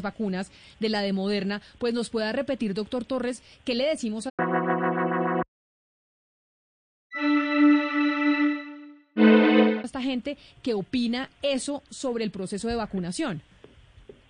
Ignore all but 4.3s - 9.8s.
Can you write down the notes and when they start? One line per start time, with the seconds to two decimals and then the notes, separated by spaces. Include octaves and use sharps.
4.39 F3 B3 E4 F#4
7.10 D4 E6 B6
9.15 A3 D#4 A4 B4 C5 F#5